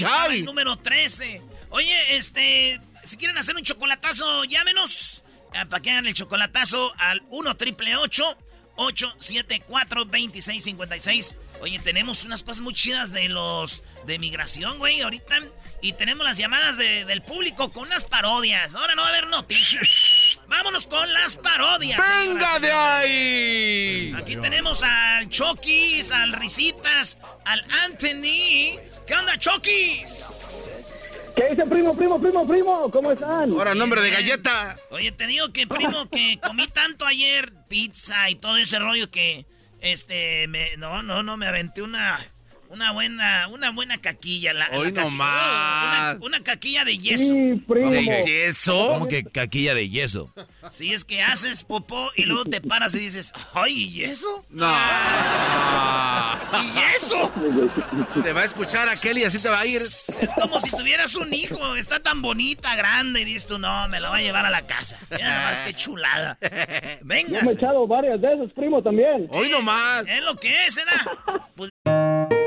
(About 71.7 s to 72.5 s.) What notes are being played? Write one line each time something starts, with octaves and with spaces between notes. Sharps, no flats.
D#3
A#4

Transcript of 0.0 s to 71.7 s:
estaba el ay! número 13. Oye, este, si quieren hacer un chocolatazo, llámenos. Ah, Para que hagan el chocolatazo al 1 triple 874 2656 Oye, tenemos unas cosas muy chidas de los de migración, güey, ahorita. Y tenemos las llamadas de- del público con unas parodias. Ahora no va a haber noticias. Vámonos con las parodias. ¡Venga señoras de ahí! Aquí tenemos al Chokis, al Risitas, al Anthony. ¿Qué onda, Chokis? ¿Qué dice primo, primo, primo, primo? ¿Cómo están? Ahora nombre de galleta. Oye, te digo que, primo, que comí tanto ayer pizza y todo ese rollo que, este, me, no, no, no, me aventé una, una buena, una buena caquilla. La, Hoy la nomás. Una, una caquilla de yeso. Sí, primo. ¿De ¿Yeso? ¿Cómo que caquilla de yeso? Si es que haces popó y luego te paras y dices, ay, ¿y eso? No. ¿Y eso? Te va a escuchar aquel y así te va a ir. Es como si tuvieras un hijo, está tan bonita, grande, y dices tú, no, me la voy a llevar a la casa. Mira nomás qué chulada. Venga. Yo me he echado varias de esas, primo, también. Hoy nomás. Es lo que es, ¿verdad? Pues